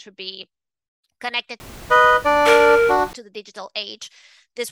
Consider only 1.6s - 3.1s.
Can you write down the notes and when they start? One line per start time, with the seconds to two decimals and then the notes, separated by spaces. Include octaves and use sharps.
1.91 B4 D#5
2.25 D4 D5
2.46 A#4
2.89 D4 F#4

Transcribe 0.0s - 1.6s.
to be connected